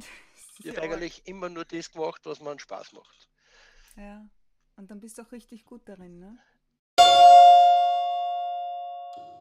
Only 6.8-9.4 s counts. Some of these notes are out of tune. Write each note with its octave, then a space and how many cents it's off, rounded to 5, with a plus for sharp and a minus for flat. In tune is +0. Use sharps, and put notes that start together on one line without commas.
C#5 -5 F5 +15